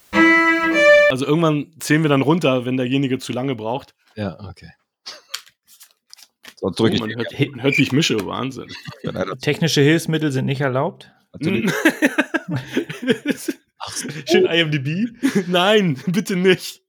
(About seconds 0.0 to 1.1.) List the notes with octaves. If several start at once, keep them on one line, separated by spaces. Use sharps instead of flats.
E4
D5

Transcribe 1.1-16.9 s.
Also irgendwann zählen wir dann runter, wenn derjenige zu lange braucht. Ja, okay. So drücke oh, ich hört, man hört, wie ich mische. Wahnsinn. Technische Hilfsmittel sind nicht erlaubt. natürlich. Ach, so. Schön IMDb. Nein, bitte nicht.